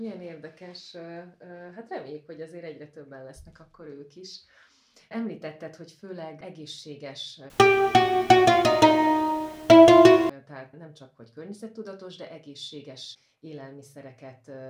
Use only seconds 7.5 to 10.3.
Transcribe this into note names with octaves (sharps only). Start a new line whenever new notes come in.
G4
F#4
F#4
F4
D#4
D#4
E4
F4
F#4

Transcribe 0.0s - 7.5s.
Milyen érdekes. Hát reméljük, hogy azért egyre többen lesznek akkor ők is. Említetted, hogy főleg egészséges,